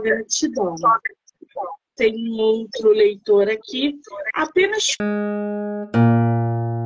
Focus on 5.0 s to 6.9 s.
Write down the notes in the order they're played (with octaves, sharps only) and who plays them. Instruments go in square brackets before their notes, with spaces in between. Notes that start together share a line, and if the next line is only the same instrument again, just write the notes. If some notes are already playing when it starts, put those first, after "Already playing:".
Already playing: [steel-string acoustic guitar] G#3
A#2